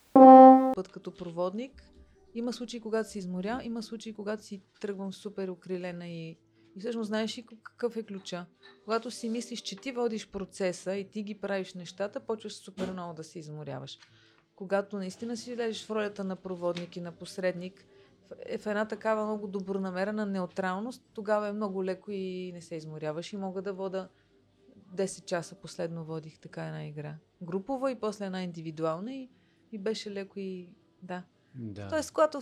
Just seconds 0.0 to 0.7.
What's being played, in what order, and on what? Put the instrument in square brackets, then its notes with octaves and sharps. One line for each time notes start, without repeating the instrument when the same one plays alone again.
[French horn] C4